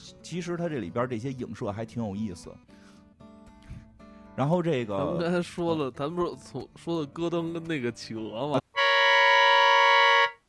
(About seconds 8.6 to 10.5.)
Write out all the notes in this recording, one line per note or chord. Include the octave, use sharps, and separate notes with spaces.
A#4 C#5 B5